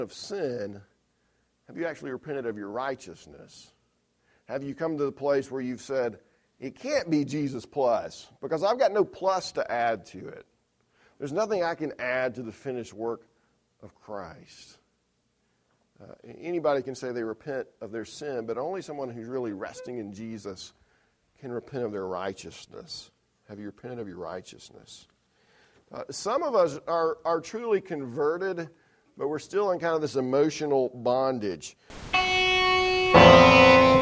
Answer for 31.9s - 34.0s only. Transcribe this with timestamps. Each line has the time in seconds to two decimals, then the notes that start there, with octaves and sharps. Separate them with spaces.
32.14 F#4
33.14 E2 A2 F3 B3 C4